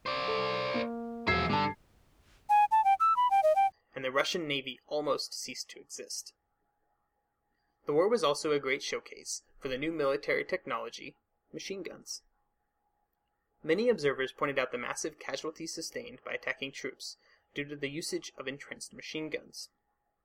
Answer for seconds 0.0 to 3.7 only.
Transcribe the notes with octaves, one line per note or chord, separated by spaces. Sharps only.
C5 D5
A4
A#3
E1 F3 E5 G#6 C7
G2 D3 A5
G#5
A5
G5
E6
B5
G5
D#5
G5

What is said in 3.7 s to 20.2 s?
and the Russian navy almost ceased to exist. The war was also a great showcase for the new military technology, machine guns. Many observers pointed out the massive casualties sustained by attacking troops due to the usage of entrenched machine guns.